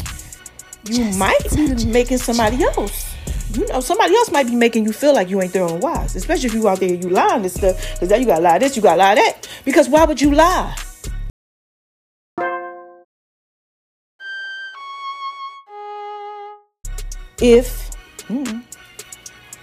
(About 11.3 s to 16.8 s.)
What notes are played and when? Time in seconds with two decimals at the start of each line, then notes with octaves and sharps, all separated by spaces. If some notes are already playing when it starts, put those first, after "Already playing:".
12.38 F4 C5
14.22 G6
14.78 C#6
15.70 G#4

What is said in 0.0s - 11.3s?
you might be making somebody else. You know, somebody else might be making you feel like you ain't thorough and wise. Especially if you out there you lying and stuff. Because then you gotta lie this, you gotta lie that. Because why would you lie?